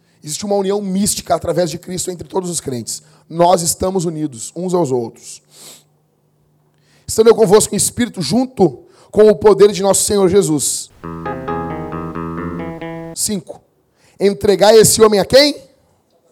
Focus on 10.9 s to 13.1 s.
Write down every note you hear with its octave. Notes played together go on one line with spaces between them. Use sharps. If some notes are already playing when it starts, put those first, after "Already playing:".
E2
C3 G#4
E2 G#4
D#3
E2
E2
F2
E3
E3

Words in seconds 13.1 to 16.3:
5. Entregai esse homem a quem?